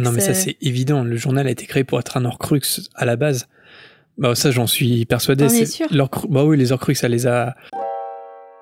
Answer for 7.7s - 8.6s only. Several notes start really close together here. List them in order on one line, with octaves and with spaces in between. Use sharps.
G5 A#4 C#5 E5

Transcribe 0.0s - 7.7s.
Ah non, mais ça euh, c'est évident. Le journal a été créé pour être un Horcrux à la base. Bah ça j'en suis persuadé. C'est- sûr? Bah oui, les Horcrux, elle les a,